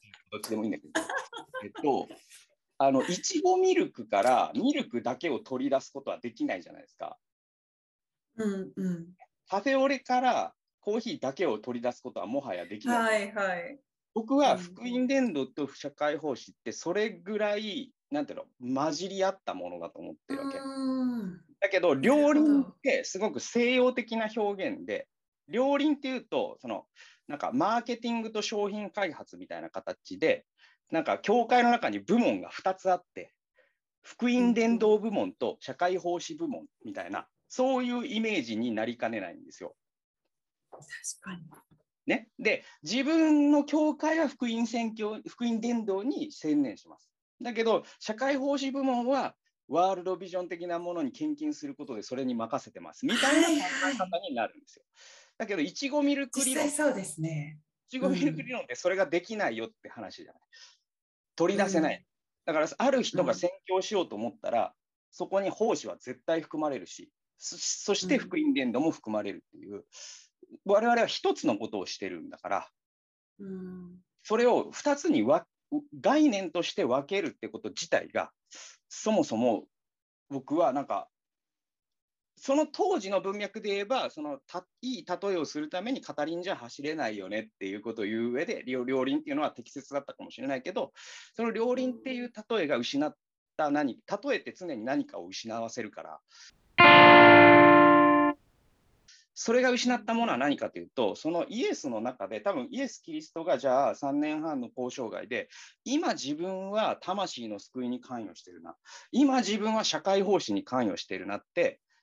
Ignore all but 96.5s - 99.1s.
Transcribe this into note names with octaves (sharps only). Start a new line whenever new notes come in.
D4 F4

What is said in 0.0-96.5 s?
どっちでもいいんだけど、えっと、あの、いちごミルクからミルクだけを取り出すことはできないじゃないですか。うんうん。カフェオレからコーヒーだけを取り出すことはもはやできない。はいはい。僕は福音伝道と社会奉仕ってそれぐらい、なんていうの、混じり合ったものだと思ってるわけ。うんだけど、両輪ってすごく西洋的な表現で、両輪っていうと、その、なんかマーケティングと商品開発みたいな形で、なんか教会の中に部門が2つあって、福音伝道部門と社会奉仕部門みたいな、そういうイメージになりかねないんですよ。確かに。ね。で、自分の教会は福音宣教、福音伝道に専念します。だけど、社会奉仕部門はワールドビジョン的なものに献金することでそれに任せてます。みたいな考え方になるんですよ。だけど、いちごミルク理論。そうですね。いちごミルク理論ってそれができないよって話じゃない。取り出せない。うんだから、ある人が宣教しようと思ったら、そこに奉仕は絶対含まれるし、そそして福音伝道も含まれるっていう、我々は一つのことをしてるんだから、うん。それを二つにわ概念として分けるってこと自体が、そもそも僕はなんか、その当時の文脈で言えば、そのたいい例えをするために語りんじゃ走れないよねっていうことを言う上で、両両輪っていうのは適切だったかもしれないけど、その両輪っていう例えが失った何、例えって常に何かを失わせるから、